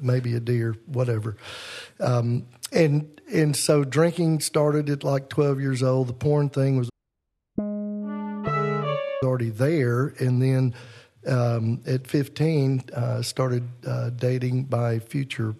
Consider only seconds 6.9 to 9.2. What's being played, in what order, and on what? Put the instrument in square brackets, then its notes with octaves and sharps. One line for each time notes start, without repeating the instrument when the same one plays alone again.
[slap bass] G#3
[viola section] D4
[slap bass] D3 [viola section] G#3 E5
[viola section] C#5 D5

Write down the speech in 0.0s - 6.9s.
maybe a deer, whatever. Um, and and so drinking started at like twelve years old. The porn thing was